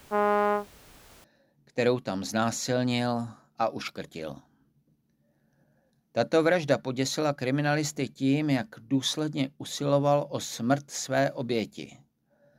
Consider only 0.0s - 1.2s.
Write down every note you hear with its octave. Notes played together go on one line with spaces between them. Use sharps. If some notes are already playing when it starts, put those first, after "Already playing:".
G#3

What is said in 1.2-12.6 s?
kterou tam znásilnil a uškrtil. Tato vražda poděsila kriminalisty tím, jak důsledně usiloval o smrt své oběti.